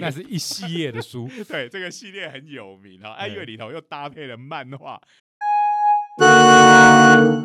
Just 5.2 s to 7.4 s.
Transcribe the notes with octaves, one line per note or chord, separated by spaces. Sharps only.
G#5
D3 D#3 A#3 F#4 A4 F#6